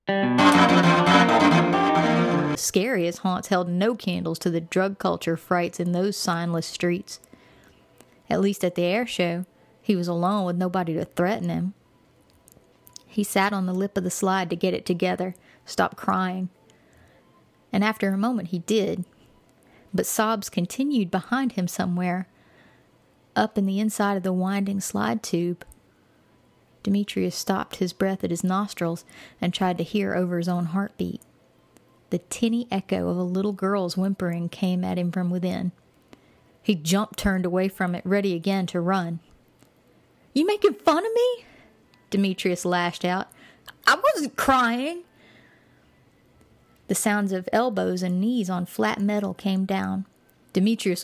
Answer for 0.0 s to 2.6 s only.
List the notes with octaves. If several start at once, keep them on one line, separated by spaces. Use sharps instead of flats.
G3
B2
F#2 D4
F2 A#3
F2 F3
E2 F3
D4
F2
A#3
A2 D#4
F#2
A#3
E2
F3
F#2 G4
D#4
E2
A#3
F3
D3